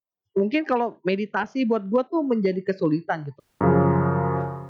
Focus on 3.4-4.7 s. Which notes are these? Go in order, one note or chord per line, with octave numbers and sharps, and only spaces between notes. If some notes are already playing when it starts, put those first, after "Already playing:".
F#2 C#3 F3